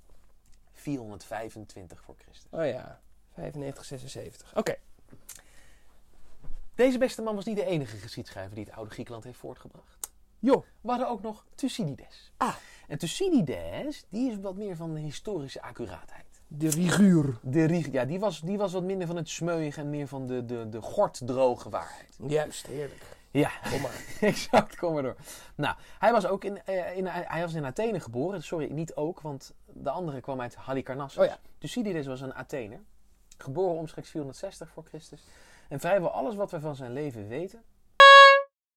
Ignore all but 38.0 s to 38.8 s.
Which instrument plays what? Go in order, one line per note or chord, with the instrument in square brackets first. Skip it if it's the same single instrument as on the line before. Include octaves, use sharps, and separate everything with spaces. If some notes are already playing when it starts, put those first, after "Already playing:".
Already playing: [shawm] C#5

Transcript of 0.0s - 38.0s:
425 voor Christus. Oh ja, 95, 76. Oké. Deze beste man was niet de enige geschiedschrijver die het oude Griekenland heeft voortgebracht. Joh. We hadden ook nog Thucydides. Ah. En Thucydides, die is wat meer van de historische accuraatheid. De riguur. De, ja, die, was, die was wat minder van het smeuïge en meer van de, de, de gorddroge waarheid. Juist, heerlijk. Ja, Kom maar. exact, kom maar door. Nou, hij was ook in, eh, in, hij was in Athene geboren. Sorry, niet ook, want de andere kwam uit Halicarnassus. Oh ja. Thucydides was een Athener. Geboren omstreeks 460 voor Christus. En vrijwel alles wat we van zijn leven weten...